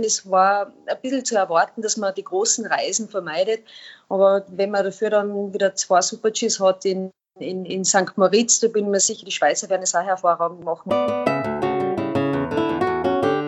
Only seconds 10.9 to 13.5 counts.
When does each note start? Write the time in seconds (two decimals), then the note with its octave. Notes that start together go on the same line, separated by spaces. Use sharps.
10.91 B3 D5
11.08 B3
11.26 C#3 E5
11.44 D2
11.62 C#3 F#4
11.80 G3
11.97 C#3 E4
12.15 C#3
12.33 E2
12.51 D3
12.57 E4
12.69 E2
12.81 F#4
12.87 E2
13.04 C#4 F#4
13.23 D3 G4